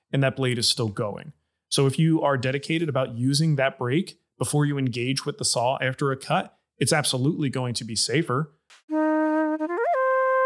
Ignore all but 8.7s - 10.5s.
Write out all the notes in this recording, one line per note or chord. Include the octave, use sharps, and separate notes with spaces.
D#4
D#4
F4
A#4
F5
C5